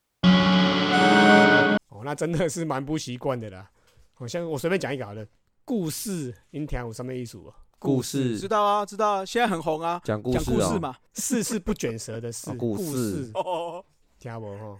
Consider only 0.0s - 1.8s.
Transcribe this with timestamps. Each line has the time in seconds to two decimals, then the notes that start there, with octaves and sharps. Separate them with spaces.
0.24 D3 F#3 C#4
0.92 G#3 D#4 F#5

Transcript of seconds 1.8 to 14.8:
哦，那真的是蛮不习惯的啦。好像我随便讲一个好了，故事，您听有什么意思啊？故知道啊，知道啊，现在很红啊，讲故讲事哦，故事嘛。事是不卷舌的事，哦故事事，哦，听不哈？